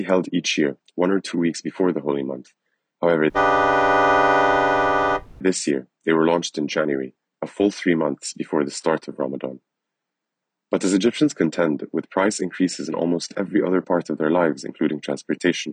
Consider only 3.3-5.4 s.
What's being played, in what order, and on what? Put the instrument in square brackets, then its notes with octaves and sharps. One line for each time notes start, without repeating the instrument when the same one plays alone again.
[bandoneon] C#3 D4 G4 B4 D#5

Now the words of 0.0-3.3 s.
held each year, one or two weeks before the holy month. However,